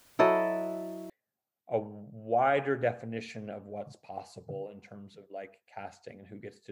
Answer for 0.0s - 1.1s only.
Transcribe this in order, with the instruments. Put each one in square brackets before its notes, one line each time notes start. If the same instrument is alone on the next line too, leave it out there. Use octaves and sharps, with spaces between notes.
[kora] F#3 E4 A4 D#5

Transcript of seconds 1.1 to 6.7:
a wider definition of what's possible in terms of like casting and who gets to